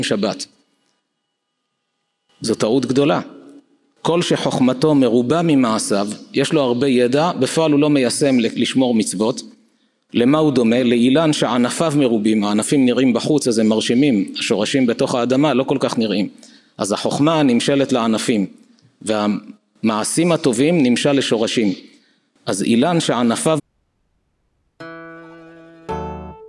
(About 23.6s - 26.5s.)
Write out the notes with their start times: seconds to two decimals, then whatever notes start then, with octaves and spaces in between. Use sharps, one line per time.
24.80 E3
25.89 D#2 F#3 A4